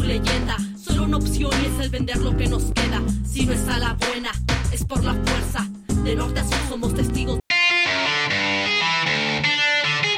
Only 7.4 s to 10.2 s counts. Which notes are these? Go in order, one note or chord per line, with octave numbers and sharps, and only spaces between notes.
F4
F4
F#2
D3
G2
G#4
E3
D2
D4
D3
G#4